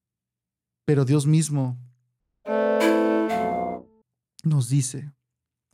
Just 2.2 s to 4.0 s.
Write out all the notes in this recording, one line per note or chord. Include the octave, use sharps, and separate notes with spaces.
A3 C4 B4 D5
E4
B1 F2 F5